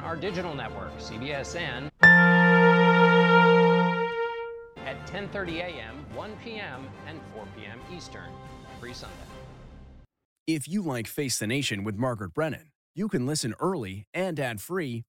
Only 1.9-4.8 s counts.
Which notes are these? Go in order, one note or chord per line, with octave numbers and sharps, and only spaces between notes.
F3 A#4 A6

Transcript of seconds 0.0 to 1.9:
our digital network, CBSN,